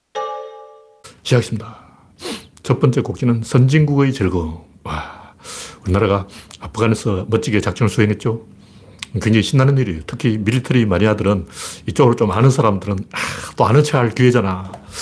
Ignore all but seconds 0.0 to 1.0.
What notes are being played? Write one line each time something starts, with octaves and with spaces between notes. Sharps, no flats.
A4 C5 D5 G#5 D6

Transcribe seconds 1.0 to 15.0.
시작했습니다. 첫 번째 곡지는 선진국의 즐거움. 와, 우리나라가 아프간에서 멋지게 작전을 수행했죠. 굉장히 신나는 일이에요. 특히 미리터리 마니아들은 이쪽으로 좀 아는 사람들은 아, 또 아는 척 할 기회잖아.